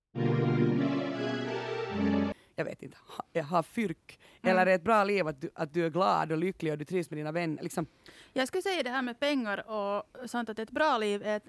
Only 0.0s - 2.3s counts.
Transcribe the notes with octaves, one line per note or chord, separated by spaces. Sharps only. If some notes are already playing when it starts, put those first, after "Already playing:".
B2 D3 G3 A#3 F4 A#4
C#4 F4 D5 E5
B2 G#4 E5 F#6 G#6
G4 A4 A#4 A5
F#2 G#3 C#4 A4 D5